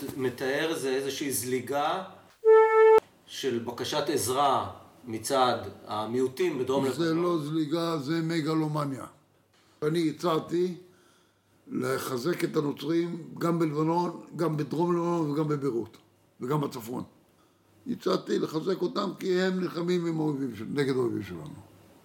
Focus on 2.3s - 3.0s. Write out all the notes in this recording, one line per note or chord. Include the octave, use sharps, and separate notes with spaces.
A4